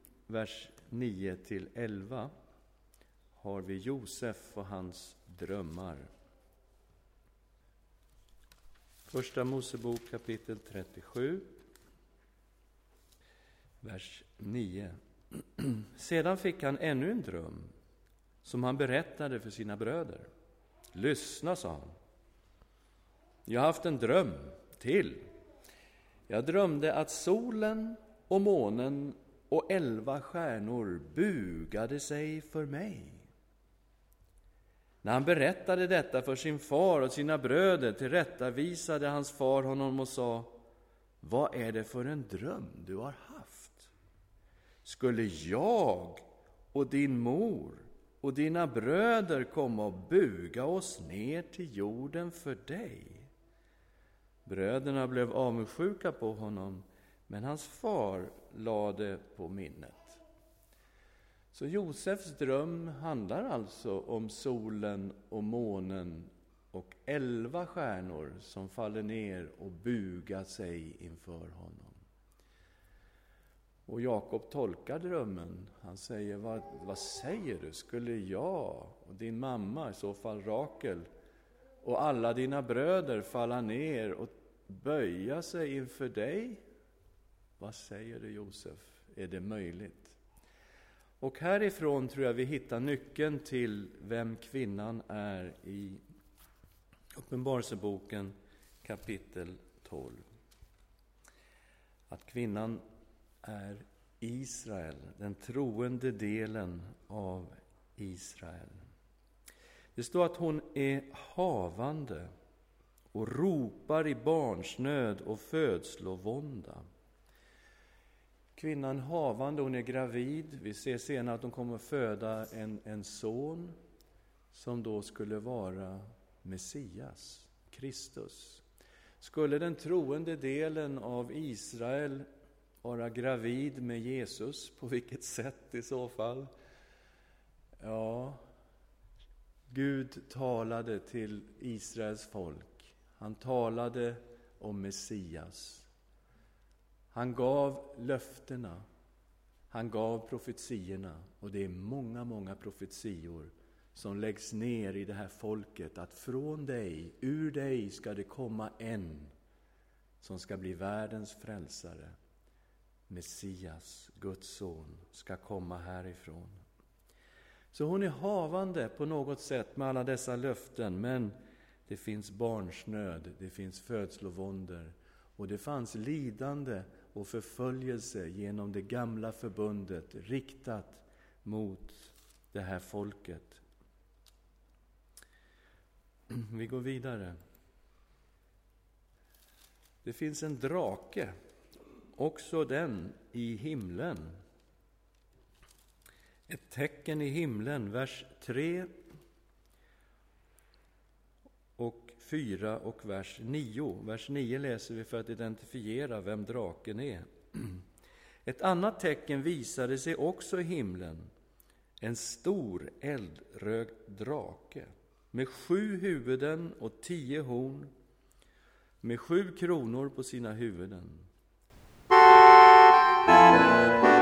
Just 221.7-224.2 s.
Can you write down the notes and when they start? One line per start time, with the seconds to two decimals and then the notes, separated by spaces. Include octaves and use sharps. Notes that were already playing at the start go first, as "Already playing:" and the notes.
222.11 F#4 G4 A4 C6
222.93 G5
223.28 F2 E4 F4 A4 G#5 E6
223.53 A#2 B4
224.02 A3 B3 D4 F#4 G4